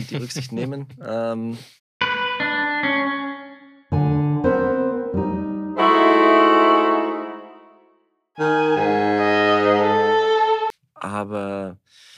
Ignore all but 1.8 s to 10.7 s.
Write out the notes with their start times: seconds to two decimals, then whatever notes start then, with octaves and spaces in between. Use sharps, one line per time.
2.02 B4
2.40 D4
2.83 C#4
3.92 D3 G#5
4.44 B3 C4 A#4 C5
5.14 G3 D#4
5.77 G#3 A3 D#4 E4 F#4 C5
8.39 D#3 G#5
8.76 G#2
9.18 D#5
9.80 A4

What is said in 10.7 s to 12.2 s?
aber